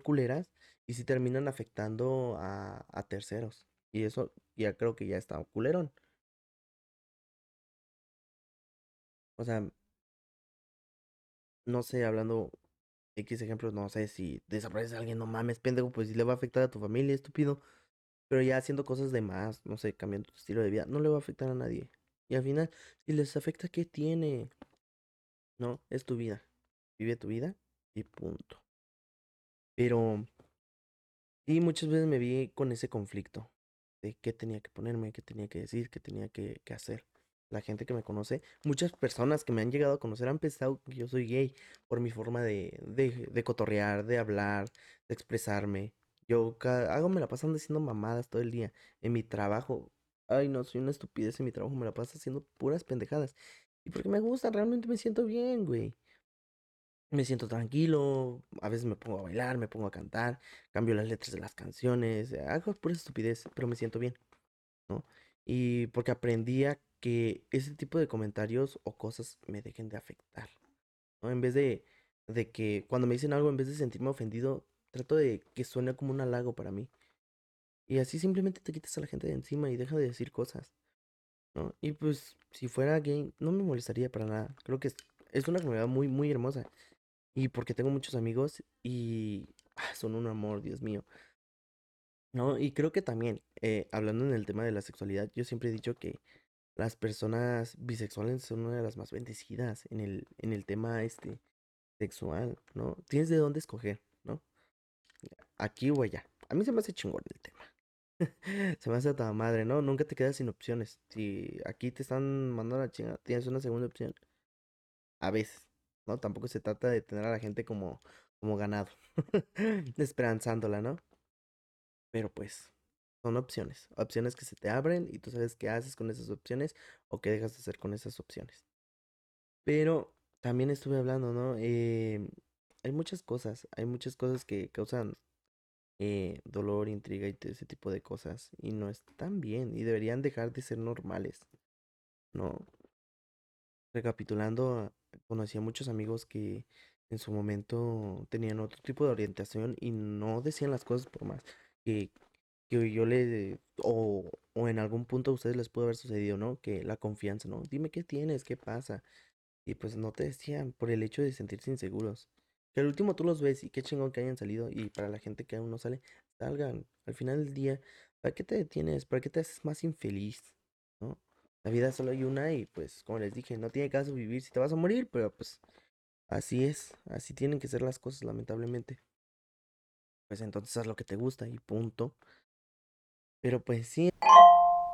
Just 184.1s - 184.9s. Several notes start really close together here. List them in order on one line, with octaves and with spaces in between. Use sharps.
G#5 A5 C6 C#6 F5